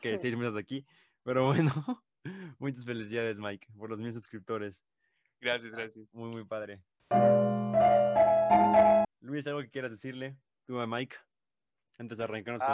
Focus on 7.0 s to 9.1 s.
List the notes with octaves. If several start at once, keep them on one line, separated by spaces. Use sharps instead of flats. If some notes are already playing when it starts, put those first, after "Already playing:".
B2 G#3 D5 F5
E5
D5 F5
E5 G#5
A2 G#3 F5 A5
E5 G#5